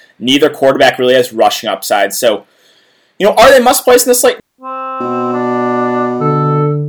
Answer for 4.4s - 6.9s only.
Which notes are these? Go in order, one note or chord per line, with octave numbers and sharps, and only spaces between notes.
C4
B2
D4
D3 A4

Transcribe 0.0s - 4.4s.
Neither quarterback really has rushing upside. So, you know, are they must plays in this slate?